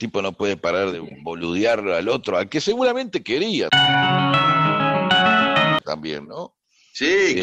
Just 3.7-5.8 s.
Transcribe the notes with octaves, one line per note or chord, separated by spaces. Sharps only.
C#3 F#5
C#3
F#3
C#4
D#3 E5
D#3
G#3
C#4
F#3
F#3 F#5
A3 E5
C#4
D#3 D#5